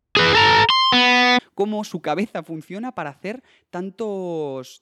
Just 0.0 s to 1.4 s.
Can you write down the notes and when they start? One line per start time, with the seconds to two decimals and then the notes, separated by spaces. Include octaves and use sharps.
0.17 G#4 B4
0.35 A4 A#5
0.70 C6
0.92 B3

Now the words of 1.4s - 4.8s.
cómo su cabeza funciona para hacer tantos.